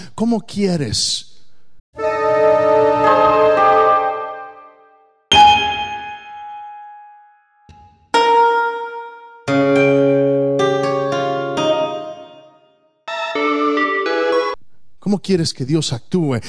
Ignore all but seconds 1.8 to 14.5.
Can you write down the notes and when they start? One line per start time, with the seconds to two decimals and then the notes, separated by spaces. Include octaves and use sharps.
1.98 D4 D#4 A4 D#5
3.04 G#4 C5
3.57 G4
5.32 G#5 D#7 G7
8.14 A#4
9.48 C#3
9.76 G5
10.59 G4
10.83 C#5
11.12 F4
11.57 D#4
13.08 E5 A5 A#5
13.35 D4 A4
13.77 G4
14.06 E4 G#4 B4
14.32 B4 C#6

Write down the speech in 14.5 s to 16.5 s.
¿Cómo quieres que Dios actúe?